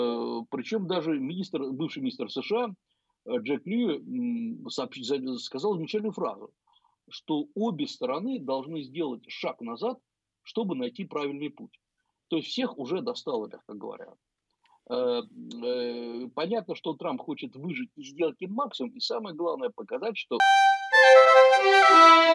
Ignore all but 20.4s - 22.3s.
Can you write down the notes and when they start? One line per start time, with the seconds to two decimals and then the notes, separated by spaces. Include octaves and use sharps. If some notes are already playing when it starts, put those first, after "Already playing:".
Already playing: G5
20.93 C5 A5
21.04 G5
21.15 E5
21.26 C5 E5
21.35 G5
21.51 G5
21.59 G4
21.71 G5
21.82 E5
21.93 E4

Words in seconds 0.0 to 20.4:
причем даже министр, бывший министр США э, Джек Лью сообщ, сказал замечательную фразу, что обе стороны должны сделать шаг назад, чтобы найти правильный путь. То есть всех уже достало, мягко говоря. Э, э, понятно, что Трамп хочет выжить из сделки максимум, и самое главное показать, что